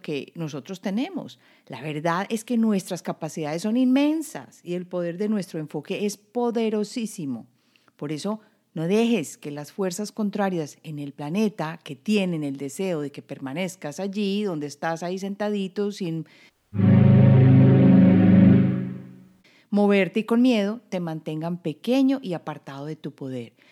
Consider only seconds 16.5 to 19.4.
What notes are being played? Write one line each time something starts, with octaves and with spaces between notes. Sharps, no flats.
G#2 C3 F#3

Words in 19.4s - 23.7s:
moverte y con miedo, te mantengan pequeño y apartado de tu poder.